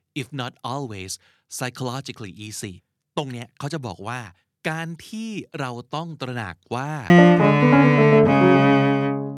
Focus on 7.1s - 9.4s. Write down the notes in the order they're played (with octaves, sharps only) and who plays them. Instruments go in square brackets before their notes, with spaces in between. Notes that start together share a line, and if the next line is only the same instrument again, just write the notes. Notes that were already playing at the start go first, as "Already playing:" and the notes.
Already playing: [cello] F3
[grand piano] D4
[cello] D3 [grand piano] G#3
[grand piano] B3
C#4
B3
A3
A3
[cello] C#3 [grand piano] G#3
[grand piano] F#3
G#3